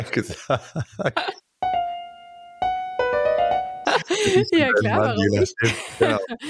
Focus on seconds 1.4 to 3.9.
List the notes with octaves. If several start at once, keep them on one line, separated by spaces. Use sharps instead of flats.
F#5
F5
F#5
B4
D5
D#5
F5
F#5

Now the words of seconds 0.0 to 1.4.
gesagt.